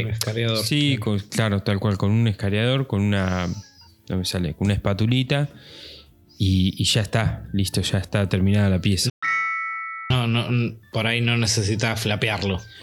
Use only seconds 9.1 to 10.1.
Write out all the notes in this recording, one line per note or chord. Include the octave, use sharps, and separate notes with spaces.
E6 A#6 B6 C#7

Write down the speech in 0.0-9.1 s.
un escareador. Sí, con- claro, tal cual, con un escareador, con una. No me sale, con una espatulita. Y, y ya está, listo, ya está terminada la pieza.